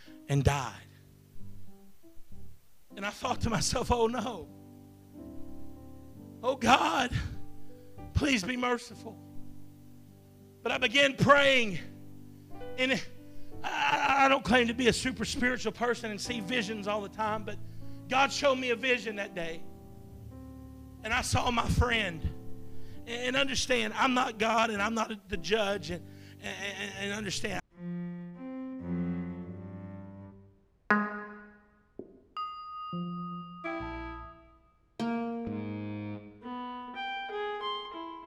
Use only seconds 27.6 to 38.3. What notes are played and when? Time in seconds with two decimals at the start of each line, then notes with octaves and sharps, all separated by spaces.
27.74 F3
28.36 C4
28.81 F2 F#3
29.46 G2
30.90 G#3
32.37 D#6
32.93 F3
33.64 E4 G5 D6
33.80 A#1 A5
35.00 A#3
35.47 G#2
36.42 B3
36.95 G5
37.31 G#4
37.62 C6
37.93 E4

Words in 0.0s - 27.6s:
and died. And I thought to myself, oh no. Oh God, please be merciful. But I began praying. And I don't claim to be a super spiritual person and see visions all the time, but God showed me a vision that day. And I saw my friend and understand, I'm not God and I'm not the judge. And, and, and understand,